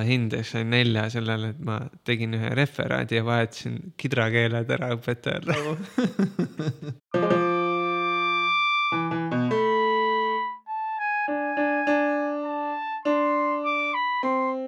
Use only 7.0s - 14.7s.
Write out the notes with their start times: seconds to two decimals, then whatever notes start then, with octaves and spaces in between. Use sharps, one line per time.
7.14 F3 D6
7.22 G#3
7.30 F3
8.92 E3
9.11 E3
9.31 B2
9.50 A3 B5
10.68 A5
10.98 G#5
11.28 D4 G#5
11.57 D4
11.87 D4
12.45 A5
13.05 D4 C6
13.65 D6
13.94 B5
14.23 C4 C6